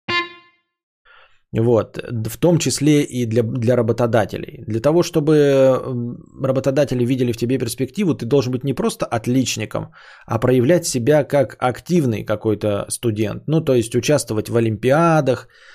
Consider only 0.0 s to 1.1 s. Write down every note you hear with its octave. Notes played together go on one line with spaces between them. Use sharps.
F4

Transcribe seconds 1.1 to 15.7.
Вот, в том числе и для, для работодателей. Для того, чтобы работодатели видели в тебе перспективу, ты должен быть не просто отличником, а проявлять себя как активный какой-то студент. Ну, то есть участвовать в олимпиадах